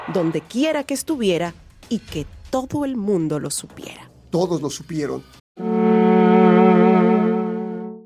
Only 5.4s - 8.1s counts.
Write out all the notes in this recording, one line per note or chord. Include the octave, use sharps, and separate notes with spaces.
F#3 A3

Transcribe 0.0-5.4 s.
donde quiera que estuviera y que todo el mundo lo supiera. Todos lo supieron